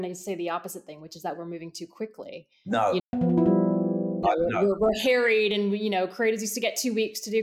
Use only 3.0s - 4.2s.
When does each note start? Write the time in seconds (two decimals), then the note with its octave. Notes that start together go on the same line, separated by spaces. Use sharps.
3.13 B3
3.21 F3
3.29 B3
3.38 E4
3.46 G3